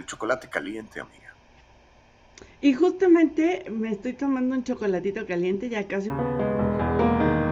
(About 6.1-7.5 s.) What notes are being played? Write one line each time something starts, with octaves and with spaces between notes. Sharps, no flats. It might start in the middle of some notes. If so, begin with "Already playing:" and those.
Already playing: D#2 C#3
B3
G#3
E1
E2
A#3
D#3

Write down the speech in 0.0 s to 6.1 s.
el chocolate caliente, amiga. Y justamente me estoy tomando un chocolatito caliente, ya casi